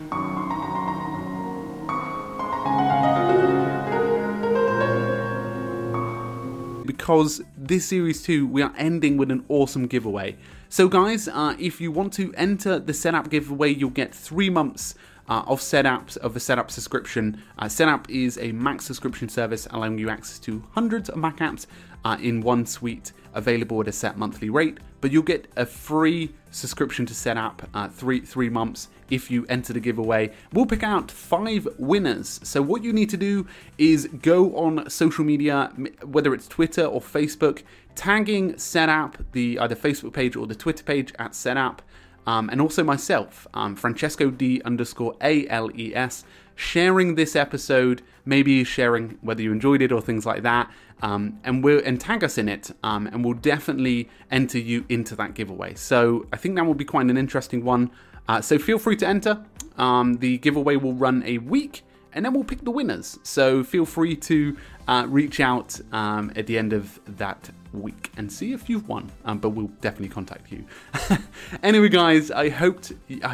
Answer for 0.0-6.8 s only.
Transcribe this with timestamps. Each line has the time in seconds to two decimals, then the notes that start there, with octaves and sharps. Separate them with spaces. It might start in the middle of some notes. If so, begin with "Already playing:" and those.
Already playing: D#3
0.12 F#2 C#6
0.37 D#3 C6
0.51 A#5
0.62 F#2 A#5
0.75 C6
0.88 D#3 A#5
1.14 F#2
1.39 A#3
1.63 D#3
1.89 C4 C#6
2.14 G#3
2.39 G#3 C6
2.53 A#5
2.65 C#3 G#5
2.78 F#5
2.90 C#3 F5
3.03 D#5
3.15 C4 F4
3.29 F#4
3.41 C#3
3.66 G#3
3.87 G#4
3.91 G#3 A#4
4.17 G#3
4.42 G#3 A#4
4.55 C5
4.68 A#2 C5
4.80 C#5
4.93 C4
5.19 C4
5.43 C4
5.68 A#2
5.94 C4 C#6
6.20 C4
6.45 C3